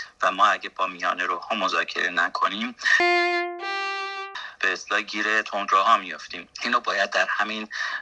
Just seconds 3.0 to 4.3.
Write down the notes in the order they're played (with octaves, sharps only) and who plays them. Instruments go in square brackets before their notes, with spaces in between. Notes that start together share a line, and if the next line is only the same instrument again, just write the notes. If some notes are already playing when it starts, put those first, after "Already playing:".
Already playing: [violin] F4
G4